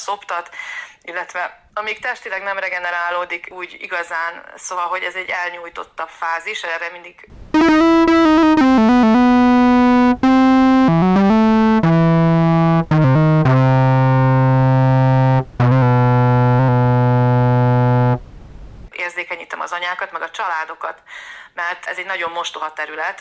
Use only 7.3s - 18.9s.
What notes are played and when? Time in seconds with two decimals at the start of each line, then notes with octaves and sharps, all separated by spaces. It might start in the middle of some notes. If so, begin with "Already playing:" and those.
7.54 D#4
7.61 E4
7.68 D#4
7.81 E4
8.08 E4
8.25 D#4
8.38 E4
8.43 D#4
8.57 D#4
8.61 C4
8.78 A3
8.89 B3
9.03 A3
9.14 B3
10.23 C4
10.88 E3
11.02 F#3
11.16 G3
11.30 A3
11.83 E3
12.91 D#3
13.04 C3
13.15 D#3
13.45 C3
15.60 B2
15.71 C3
15.82 B2
16.59 C3
16.68 B2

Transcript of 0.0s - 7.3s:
szoptat, illetve amíg testileg nem regenerálódik úgy igazán, szóval, hogy ez egy elnyújtottabb fázis, erre mindig